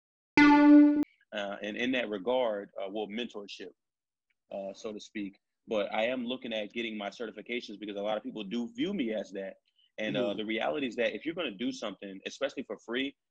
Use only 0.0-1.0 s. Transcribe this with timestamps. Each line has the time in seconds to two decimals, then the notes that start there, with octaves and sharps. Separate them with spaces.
0.37 D4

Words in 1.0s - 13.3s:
Uh, and in that regard, uh, well, mentorship, uh, so to speak. But I am looking at getting my certifications because a lot of people do view me as that. And uh, mm-hmm. the reality is that if you're going to do something, especially for free,